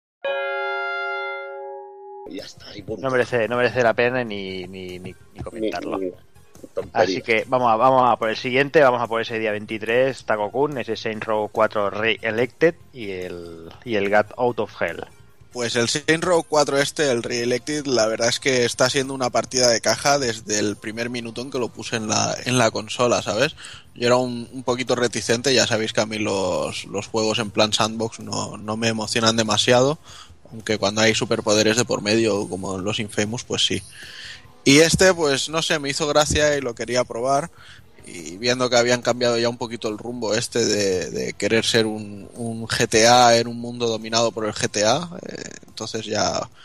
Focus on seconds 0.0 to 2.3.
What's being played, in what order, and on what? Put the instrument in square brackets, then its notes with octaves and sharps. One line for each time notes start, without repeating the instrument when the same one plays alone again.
[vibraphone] G4 G#5 A#5 [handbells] C#5 [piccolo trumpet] F5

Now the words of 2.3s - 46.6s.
Y ya está. Y punto. no merece, no merece la pena ni, ni, ni, ni Ni- comentarlo. ni tontería. Así que vamos a, vamos a por el siguiente, vamos a por ese día 23, Takokun, ese Saints Row 4 Re-Elected y el, y el Gat Out of Hell. Pues el Saints Row 4 este, el Re-Elected, la verdad es que está siendo una partida de caja desde el primer minuto en que lo puse en la, en la consola, ¿sabes? Yo era un, un poquito reticente, ya sabéis que a mí los, los juegos en plan sandbox no, no me emocionan demasiado, aunque cuando hay superpoderes de por medio, como los Infamous, pues sí. Y este, pues no sé, me hizo gracia y lo quería probar. Y viendo que habían cambiado ya un poquito el rumbo este de, querer ser un, un GTA en un mundo dominado por el GTA, eh, entonces ya